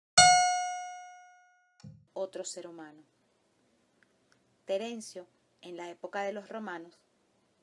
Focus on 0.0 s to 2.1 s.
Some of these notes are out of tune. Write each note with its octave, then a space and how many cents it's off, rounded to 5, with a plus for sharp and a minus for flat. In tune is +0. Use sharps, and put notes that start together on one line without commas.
F#5 -40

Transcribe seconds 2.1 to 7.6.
otro ser humano. Terencio, en la época de los romanos,